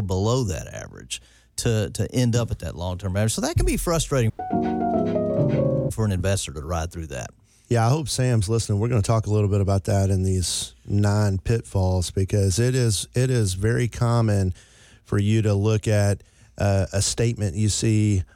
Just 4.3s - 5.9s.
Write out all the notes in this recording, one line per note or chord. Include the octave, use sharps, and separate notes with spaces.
F#5
D#2 D#3 F#3 A#3 F5
F#5
F5
G#2 F3 G#3 B3 E5
D#5
C#5
D2 C3 D#3 D5
C5
C#5